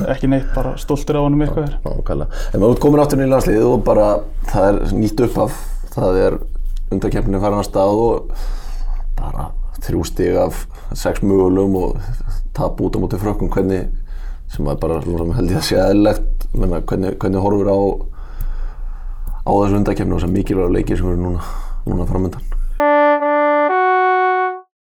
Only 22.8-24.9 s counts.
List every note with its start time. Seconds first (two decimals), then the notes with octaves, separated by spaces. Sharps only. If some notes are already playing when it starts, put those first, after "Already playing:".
Already playing: D4
23.21 D4
23.70 F#4